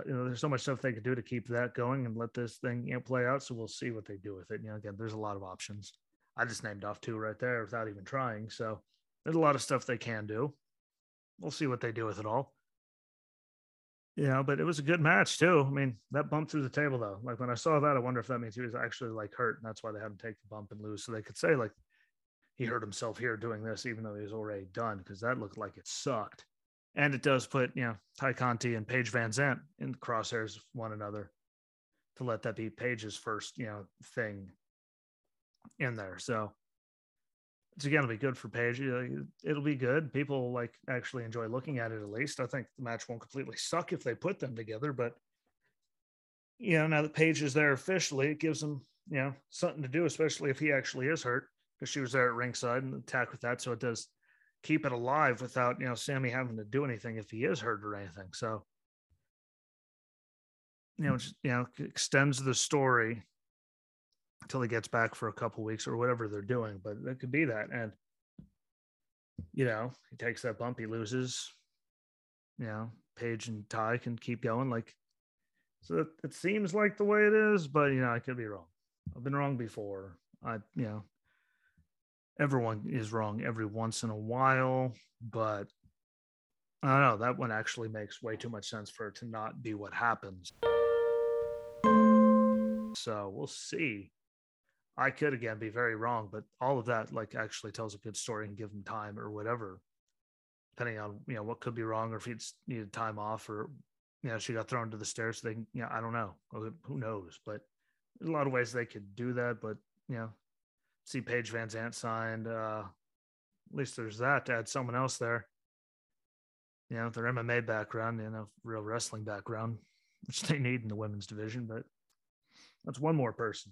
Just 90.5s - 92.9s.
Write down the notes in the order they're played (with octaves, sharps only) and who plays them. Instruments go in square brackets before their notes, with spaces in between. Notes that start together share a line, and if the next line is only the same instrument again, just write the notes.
[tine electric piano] A#4 D5
[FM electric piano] A3 [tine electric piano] C5 C6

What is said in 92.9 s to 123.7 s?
So we'll see I could again be very wrong, but all of that like actually tells a good story and give him time or whatever, depending on you know what could be wrong or if he needed time off or you know she got thrown to the stairs. So they I don't know who knows, but there's a lot of ways they could do that. But you know, see Paige VanZant signed. Uh, at least there's that to add someone else there. You know, their MMA background, you know, real wrestling background, which they need in the women's division, but that's one more person.